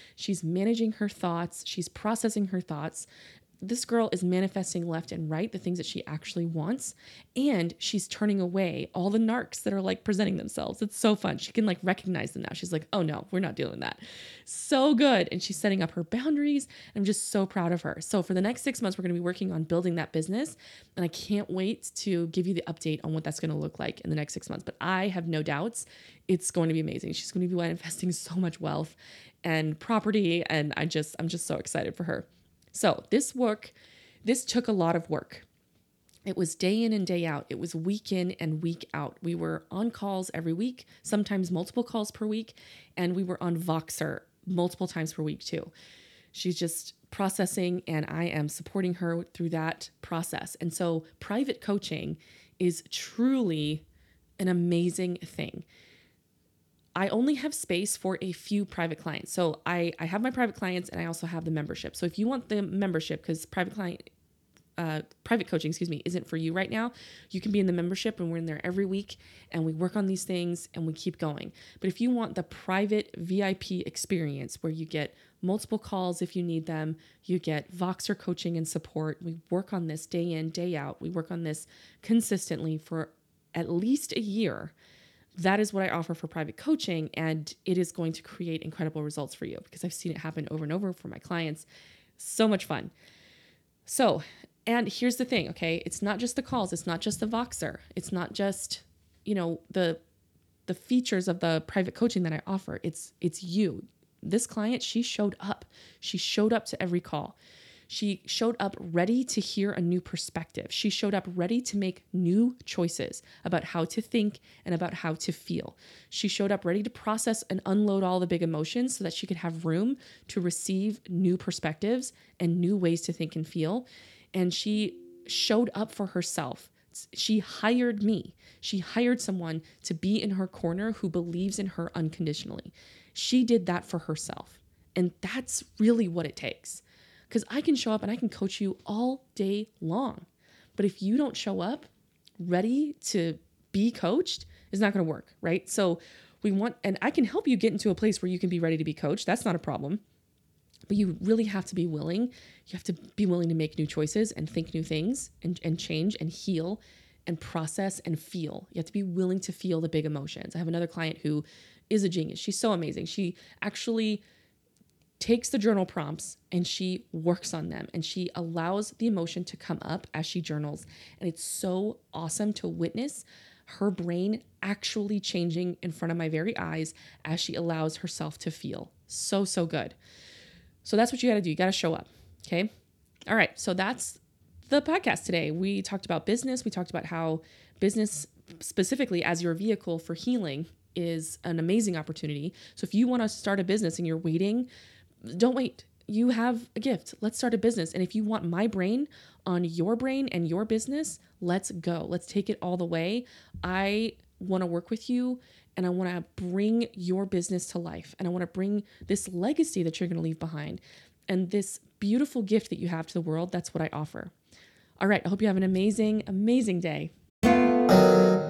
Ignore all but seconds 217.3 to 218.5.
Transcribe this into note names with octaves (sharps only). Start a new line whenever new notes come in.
A3 B3 F4
D#3 F#3